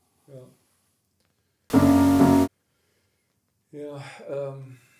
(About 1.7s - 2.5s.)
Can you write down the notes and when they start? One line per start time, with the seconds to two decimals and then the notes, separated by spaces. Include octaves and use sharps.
1.73 F#2 C#3 F#3 A#3 D4
2.20 F#2 C#3 F#3 A#3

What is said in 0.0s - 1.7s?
Ja.